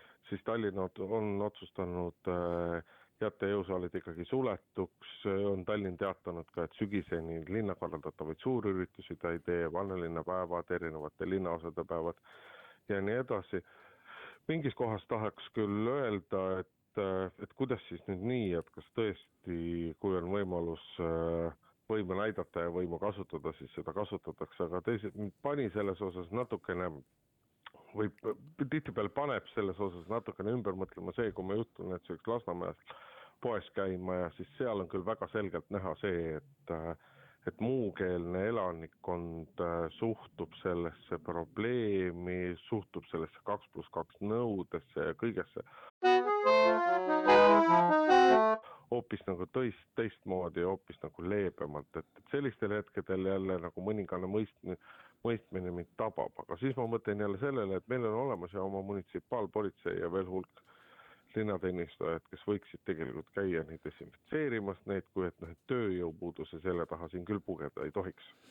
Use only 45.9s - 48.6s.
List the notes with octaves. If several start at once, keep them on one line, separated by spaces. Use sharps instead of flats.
B3 F#4
G#4
A3 C5
F4
F#3
D#4
G#3 F#4 G#4 B4
E4
F3
D#4
C4 F#4
A3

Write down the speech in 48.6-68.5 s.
hoopis nagu teist, teistmoodi ja hoopis nagu leebemalt, et, et sellistel hetkedel jälle nagu mõningane mõistmine, mõistmine mind tabab, aga siis ma mõtlen jälle sellele, et meil on olemas ju oma munitsipaalpolitsei ja veel hulk linnateenistujad, kes võiksid tegelikult käia neid desinfitseerimas neid, kui et noh, et tööjõupuuduse selle taha siin küll pugeda ei tohiks.